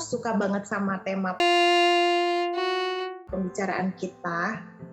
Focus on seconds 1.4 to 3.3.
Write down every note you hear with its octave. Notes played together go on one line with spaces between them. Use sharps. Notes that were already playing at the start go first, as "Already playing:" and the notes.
Already playing: F4
F#4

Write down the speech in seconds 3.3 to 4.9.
pembicaraan kita